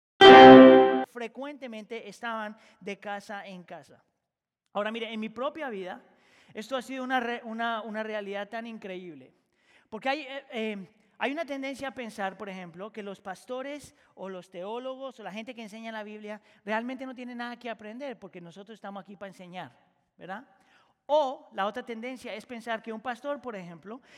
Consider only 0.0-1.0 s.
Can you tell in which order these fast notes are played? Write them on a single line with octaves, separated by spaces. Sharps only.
G4 E4 C4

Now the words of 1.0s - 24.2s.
Frecuentemente estaban de casa en casa. Ahora mire, en mi propia vida, esto ha sido una, una, realidad tan increíble. Porque hay, eh, eh, hay una tendencia a pensar, por ejemplo, que los pastores o los teólogos o la gente que enseña la Biblia realmente no tienen nada que aprender porque nosotros estamos aquí para enseñar, ¿verdad? O la otra tendencia es pensar que un pastor, por ejemplo,